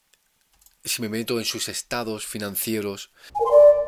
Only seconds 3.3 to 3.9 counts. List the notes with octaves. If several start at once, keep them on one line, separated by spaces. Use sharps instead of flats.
G#5
A#4
C6
D5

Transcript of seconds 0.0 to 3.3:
si me meto en sus estados financieros